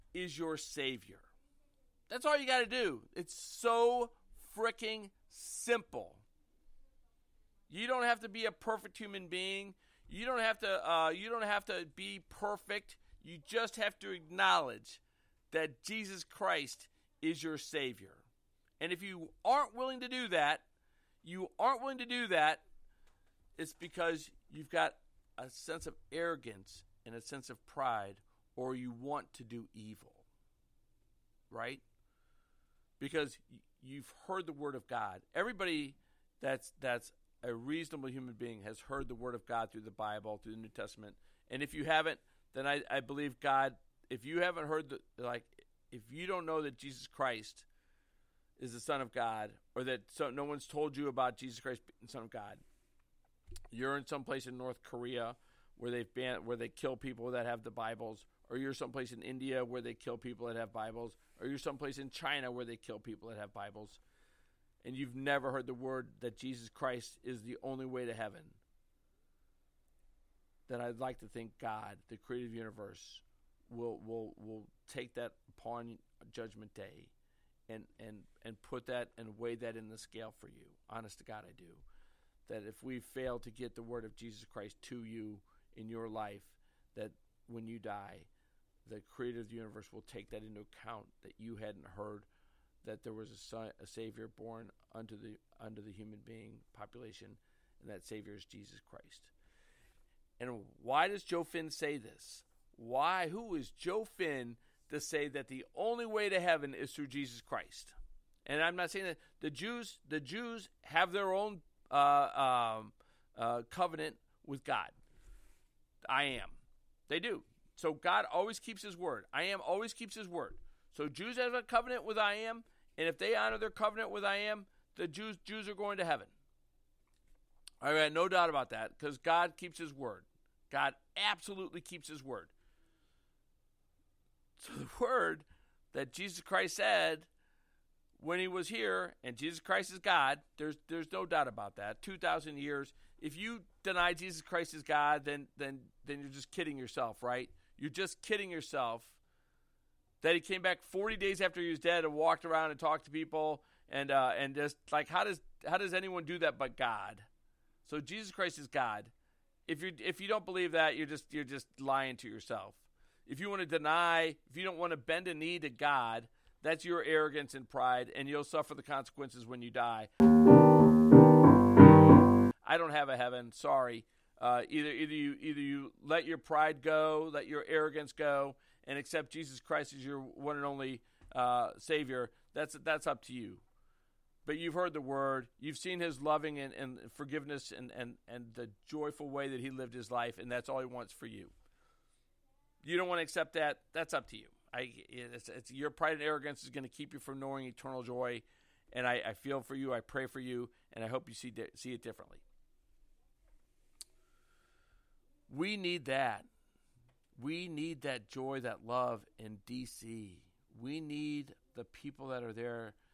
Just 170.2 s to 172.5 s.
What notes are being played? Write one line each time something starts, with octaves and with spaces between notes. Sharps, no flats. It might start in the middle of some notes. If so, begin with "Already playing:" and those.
Already playing: D#2
D#3 B3 D4 G4
D#2
D#3 B3 D4 G4
G1
G2 D#3
G1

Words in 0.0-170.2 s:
is your Savior. That's all you got to do. It's so freaking simple. You don't have to be a perfect human being. You don't have to. Uh, you don't have to be perfect. You just have to acknowledge that Jesus Christ is your Savior. And if you aren't willing to do that, you aren't willing to do that. It's because you've got a sense of arrogance and a sense of pride, or you want to do evil. Right? because you've heard the word of God. Everybody that's that's a reasonable human being has heard the word of God through the Bible, through the New Testament. And if you haven't, then I, I believe God. If you haven't heard the like, if you don't know that Jesus Christ is the Son of God, or that so, no one's told you about Jesus Christ, the Son of God, you're in some place in North Korea where they've banned where they kill people that have the Bibles, or you're someplace in India where they kill people that have Bibles, or you're someplace in China where they kill people that have Bibles, and you've never heard the word that Jesus Christ is the only way to heaven, then I'd like to think God, the creative universe, will will will take that upon Judgment Day, and and and put that and weigh that in the scale for you. Honest to God, I do. That if we fail to get the word of Jesus Christ to you in your life, that when you die, the creator of the universe will take that into account that you hadn't heard that there was a, son, a savior born unto the under the human being population and that savior is Jesus Christ. And why does Joe Finn say this? Why who is Joe Finn to say that the only way to heaven is through Jesus Christ? And I'm not saying that the Jews the Jews have their own uh, um, uh, covenant with God. I am. They do. So God always keeps his word. I am always keeps his word. So Jews have a covenant with I am, and if they honor their covenant with I am, the Jews Jews are going to heaven. I got no doubt about that because God keeps his word. God absolutely keeps his word. So the word, that Jesus Christ said when he was here, and Jesus Christ is God. There's there's no doubt about that. Two thousand years. If you deny Jesus Christ is God, then then then you're just kidding yourself, right? You're just kidding yourself. That he came back 40 days after he was dead and walked around and talked to people and uh, and just like how does how does anyone do that but God? So Jesus Christ is God. If you if you don't believe that, you're just you're just lying to yourself. If you want to deny, if you don't want to bend a knee to God, that's your arrogance and pride, and you'll suffer the consequences when you die.